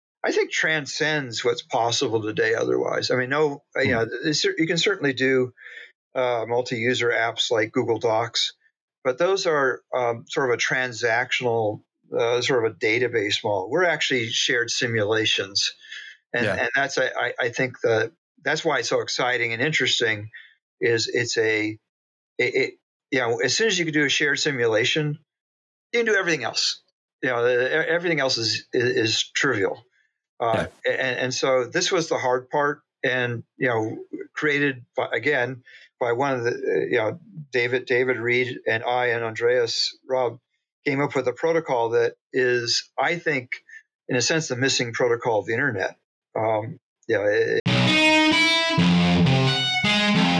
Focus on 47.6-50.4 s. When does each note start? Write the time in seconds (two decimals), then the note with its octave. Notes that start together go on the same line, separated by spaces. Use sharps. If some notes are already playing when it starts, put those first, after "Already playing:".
47.67 B1
47.87 D#4
48.32 E4
48.78 F2
49.26 C3
49.47 F#5
49.84 G#3
50.16 F2